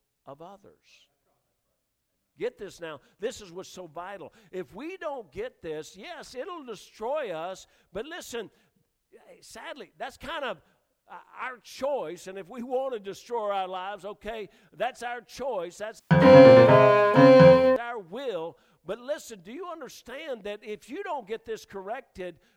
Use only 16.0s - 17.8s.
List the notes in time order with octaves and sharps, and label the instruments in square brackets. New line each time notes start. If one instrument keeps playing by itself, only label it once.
[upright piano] F2
[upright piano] G2 [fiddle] C4
[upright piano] C#3
A#2
A#2
[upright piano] C3 [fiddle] G#3
[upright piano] C#3 [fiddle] C4
[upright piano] F2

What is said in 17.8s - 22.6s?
our will. But listen, do you understand that if you don't get this corrected,